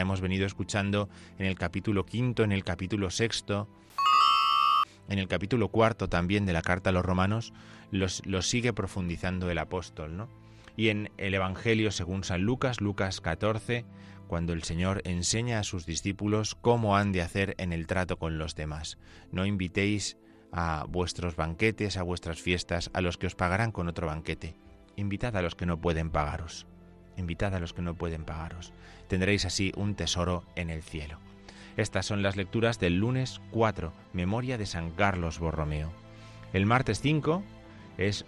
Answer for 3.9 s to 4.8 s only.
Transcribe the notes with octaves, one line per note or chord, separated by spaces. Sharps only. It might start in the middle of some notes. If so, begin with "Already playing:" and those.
C#6
D#6
D6
E6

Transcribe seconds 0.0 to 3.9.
hemos venido escuchando en el capítulo quinto, en el capítulo sexto,